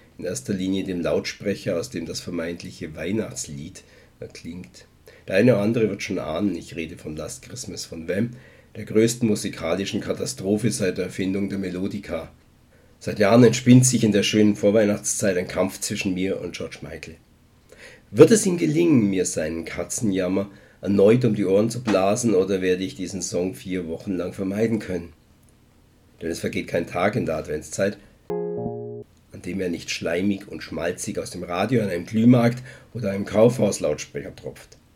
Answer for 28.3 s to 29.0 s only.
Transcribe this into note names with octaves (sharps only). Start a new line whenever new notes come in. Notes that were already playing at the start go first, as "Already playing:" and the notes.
Already playing: F3 G#4
A#2